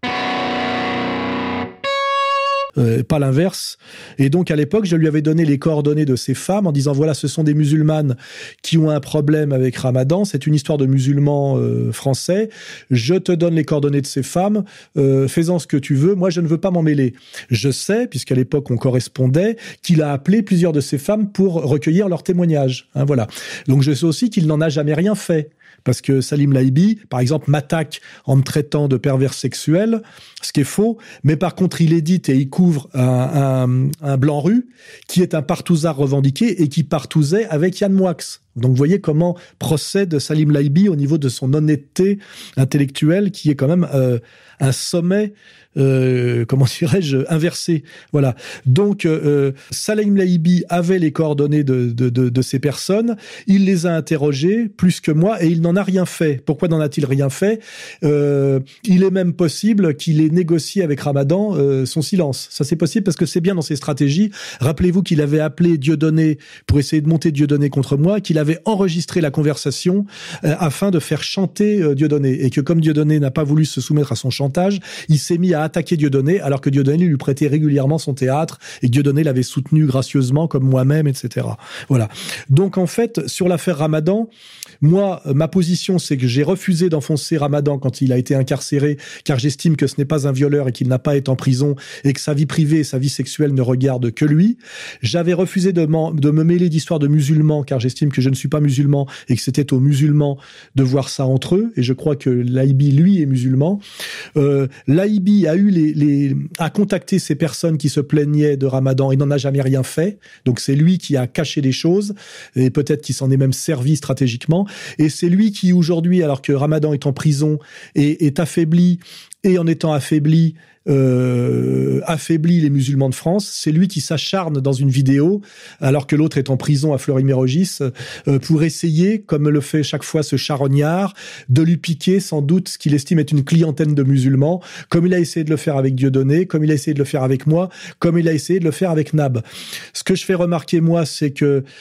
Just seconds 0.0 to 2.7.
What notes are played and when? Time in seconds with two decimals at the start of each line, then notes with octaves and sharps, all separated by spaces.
0.04 F#2 B3
1.84 C#5